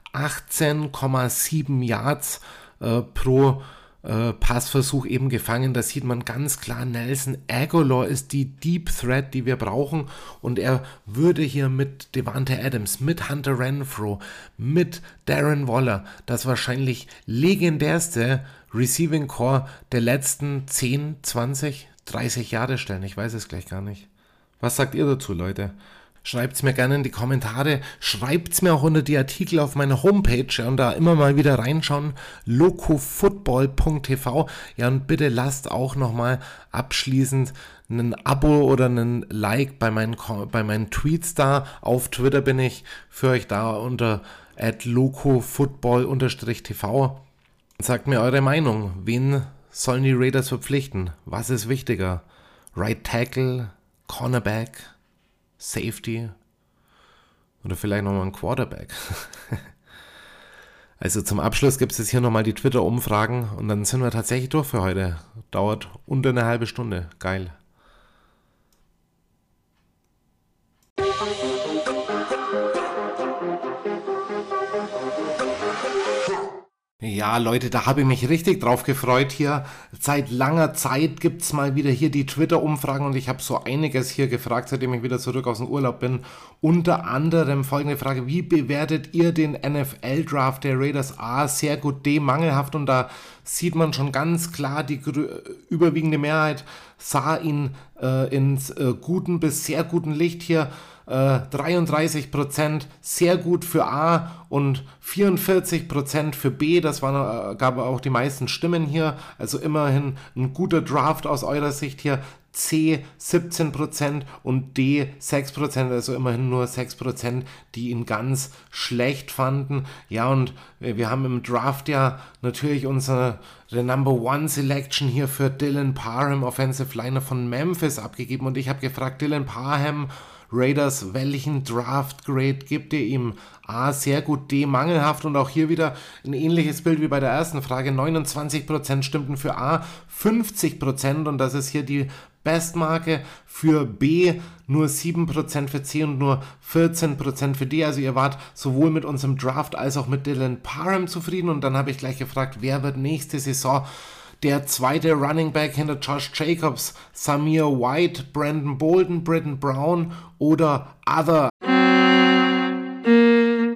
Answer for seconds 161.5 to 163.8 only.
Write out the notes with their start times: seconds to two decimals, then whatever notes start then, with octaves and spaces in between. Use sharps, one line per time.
161.64 F#3 C4
163.05 A#3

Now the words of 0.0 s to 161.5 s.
18,7 Yards äh, pro äh, Passversuch eben gefangen. Da sieht man ganz klar, Nelson Aguilar ist die Deep Threat, die wir brauchen. Und er würde hier mit Devante Adams, mit Hunter Renfro, mit Darren Waller das wahrscheinlich legendärste Receiving Core der letzten 10, 20, 30 Jahre stellen. Ich weiß es gleich gar nicht. Was sagt ihr dazu, Leute? Schreibt es mir gerne in die Kommentare. Schreibt es mir auch unter die Artikel auf meiner Homepage und da immer mal wieder reinschauen. locofootball.tv. Ja, und bitte lasst auch nochmal abschließend ein Abo oder einen Like bei meinen, bei meinen Tweets da. Auf Twitter bin ich für euch da unter locofootball-tv. Sagt mir eure Meinung. Wen sollen die Raiders verpflichten? Was ist wichtiger? Right Tackle? Cornerback? Safety oder vielleicht nochmal ein Quarterback. also zum Abschluss gibt es jetzt hier nochmal die Twitter-Umfragen und dann sind wir tatsächlich durch für heute. Dauert unter eine halbe Stunde. Geil. Ja, Leute, da habe ich mich richtig drauf gefreut hier. Seit langer Zeit gibt's mal wieder hier die Twitter-Umfragen und ich habe so einiges hier gefragt, seitdem ich wieder zurück aus dem Urlaub bin. Unter anderem folgende Frage, wie bewertet ihr den NFL-Draft der Raiders A? Sehr gut, D, mangelhaft und da sieht man schon ganz klar, die überwiegende Mehrheit sah ihn äh, ins äh, guten bis sehr guten Licht hier. 33% äh, sehr gut für A und 44% für B. Das waren, äh, gab auch die meisten Stimmen hier. Also immerhin ein guter Draft aus eurer Sicht hier. C 17% und D 6%, also immerhin nur 6%, die ihn ganz schlecht fanden. Ja, und wir haben im Draft ja natürlich unsere Number One Selection hier für Dylan Parham, Offensive Liner von Memphis abgegeben und ich habe gefragt, Dylan Parham, Raiders, welchen Draft Grade gibt ihr ihm? A, sehr gut, D, mangelhaft und auch hier wieder ein ähnliches Bild wie bei der ersten Frage. 29% stimmten für A, 50% und das ist hier die Bestmarke für B, nur 7% für C und nur 14% für D. Also ihr wart sowohl mit unserem Draft als auch mit Dylan Parham zufrieden und dann habe ich gleich gefragt, wer wird nächste Saison der zweite Running Back hinter Josh Jacobs, Samir White, Brandon Bolden, Britton Brown oder Other,